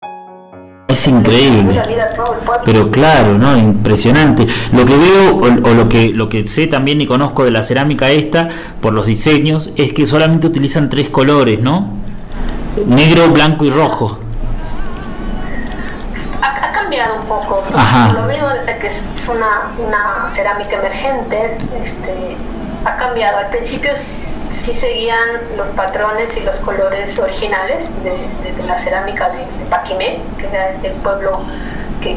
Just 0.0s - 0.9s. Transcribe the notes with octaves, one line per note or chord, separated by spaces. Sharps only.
F#3 G#5
F#3
F#2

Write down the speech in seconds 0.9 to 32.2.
es increíble. Pero claro, ¿no? Impresionante. Lo que veo, o, o lo, que, lo que sé también y conozco de la cerámica esta, por los diseños, es que solamente utilizan tres colores, ¿no? Negro, blanco y rojo. cambiado un poco. Ajá. Lo veo desde que es una, una cerámica emergente, este, ha cambiado. Al principio sí seguían los patrones y los colores originales de, de- de la cerámica de, de Paquimé, que era el pueblo que,